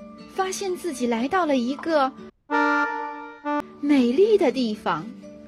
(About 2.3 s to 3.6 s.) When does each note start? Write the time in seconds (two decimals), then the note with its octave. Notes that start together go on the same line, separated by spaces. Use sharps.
2.50 D4 A#4 D5
3.45 D4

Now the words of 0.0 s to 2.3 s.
发现自己来到了一个